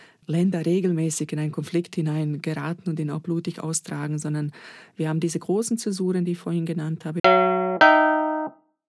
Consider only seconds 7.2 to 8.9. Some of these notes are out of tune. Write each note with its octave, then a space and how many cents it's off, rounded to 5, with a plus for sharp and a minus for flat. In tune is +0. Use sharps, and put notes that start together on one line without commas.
F#3 +0 F5 -45
D#4 -10 E5 +0 G5 -25